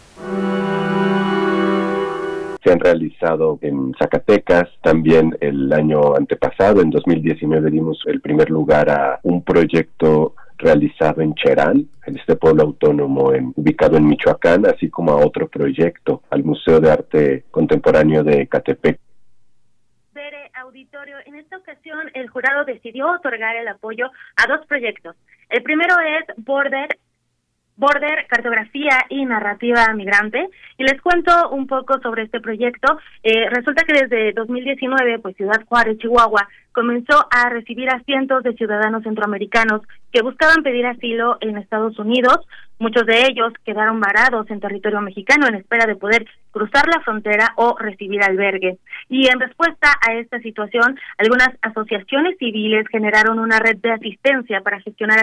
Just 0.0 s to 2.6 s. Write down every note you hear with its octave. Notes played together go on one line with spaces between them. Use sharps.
E3 G3 F#4